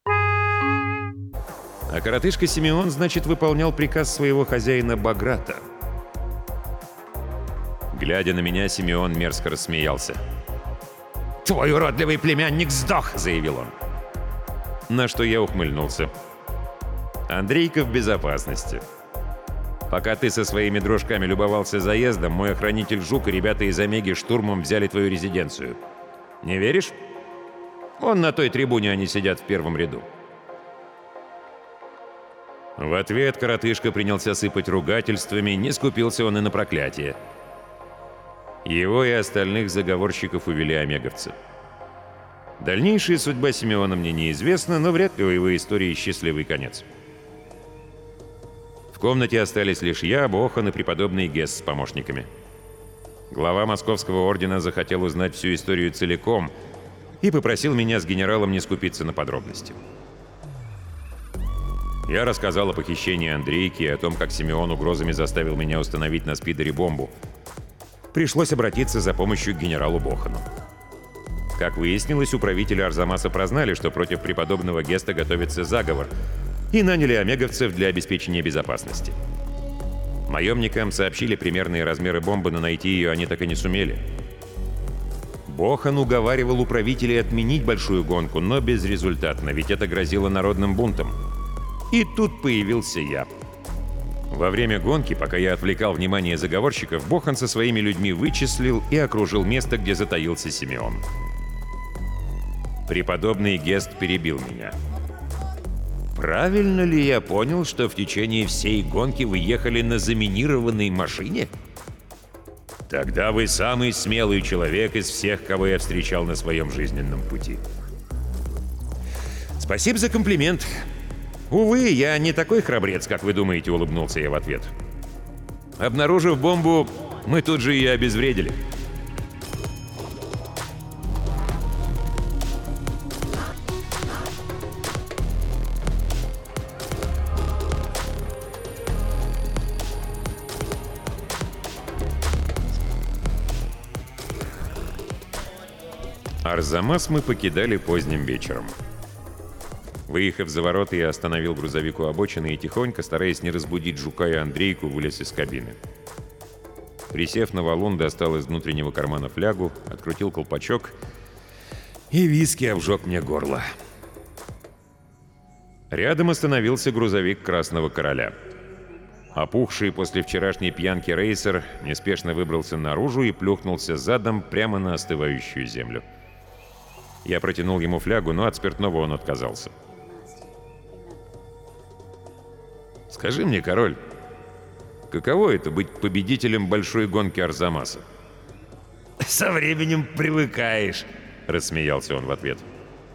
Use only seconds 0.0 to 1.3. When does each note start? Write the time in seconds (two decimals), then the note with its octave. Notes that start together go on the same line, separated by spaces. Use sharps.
0.06 G2 G#4
0.61 G#2 C#4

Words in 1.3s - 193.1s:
А коротышка Симеон, значит, выполнял приказ своего хозяина Баграта. Глядя на меня, Симеон мерзко рассмеялся. «Твой уродливый племянник сдох!»— заявил он. На что я ухмыльнулся. «Андрейка в безопасности. Пока ты со своими дружками любовался заездом, мой охранитель Жук и ребята из Омеги штурмом взяли твою резиденцию. Не веришь? Он на той трибуне они сидят в первом ряду». В ответ коротышка принялся сыпать ругательствами, не скупился он и на проклятие. Его и остальных заговорщиков увели омеговцы. Дальнейшая судьба Симеона мне неизвестна, но вряд ли у его истории счастливый конец. В комнате остались лишь я, Бохан и преподобный Гесс с помощниками. Глава Московского ордена захотел узнать всю историю целиком и попросил меня с генералом не скупиться на подробности. Я рассказал о похищении Андрейки и о том, как Симеон угрозами заставил меня установить на спидере бомбу. Пришлось обратиться за помощью к генералу Бохану. Как выяснилось, управители Арзамаса прознали, что против преподобного Геста готовится заговор, и наняли омеговцев для обеспечения безопасности. Наемникам сообщили примерные размеры бомбы, но найти ее они так и не сумели. Бохан уговаривал управителей отменить большую гонку, но безрезультатно, ведь это грозило народным бунтом. И тут появился я. Во время гонки, пока я отвлекал внимание заговорщиков, Бохан со своими людьми вычислил и окружил место, где затаился Симеон. Преподобный Гест перебил меня. «Правильно ли я понял, что в течение всей гонки вы ехали на заминированной машине?» «Тогда вы самый смелый человек из всех, кого я встречал на своем жизненном пути». «Спасибо за комплимент. Увы, я не такой храбрец, как вы думаете»,— улыбнулся я в ответ. «Обнаружив бомбу, мы тут же ее обезвредили». Арзамас мы покидали поздним вечером. Выехав за ворота, я остановил грузовик у обочины и тихонько, стараясь не разбудить Жука и Андрейку, вылез из кабины. Присев на валун, достал из внутреннего кармана флягу, открутил колпачок, и виски обжег мне горло. Рядом остановился грузовик Красного Короля. Опухший после вчерашней пьянки рейсер неспешно выбрался наружу и плюхнулся задом прямо на остывающую землю. Я протянул ему флягу, но от спиртного он отказался. «Скажи мне, король, каково это быть победителем большой гонки Арзамаса?» «Со временем привыкаешь»,— рассмеялся он в ответ.